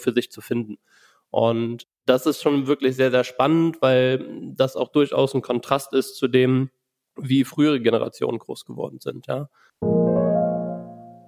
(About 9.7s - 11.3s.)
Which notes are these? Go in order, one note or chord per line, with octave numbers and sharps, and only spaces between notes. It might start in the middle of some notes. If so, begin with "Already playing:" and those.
A#2 F3 G#3 A#4
C5
C#5
D#5
F5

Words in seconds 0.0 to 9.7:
für sich zu finden. Und das ist schon wirklich sehr, sehr spannend, weil das auch durchaus ein Kontrast ist zu dem, wie frühere Generationen groß geworden sind, ja.